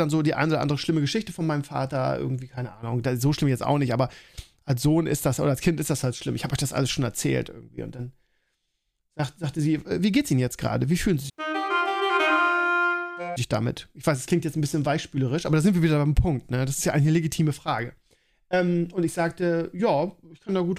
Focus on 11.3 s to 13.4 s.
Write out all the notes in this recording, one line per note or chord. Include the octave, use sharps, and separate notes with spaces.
D#4
G4
F4
G4
G4
F4
D#4
F4
F3